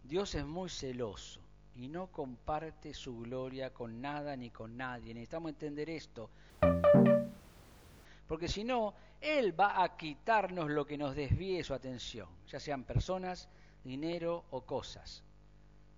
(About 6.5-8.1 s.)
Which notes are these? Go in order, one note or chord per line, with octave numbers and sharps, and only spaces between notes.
F2 D5
D5
C#3 G3 A#3
D5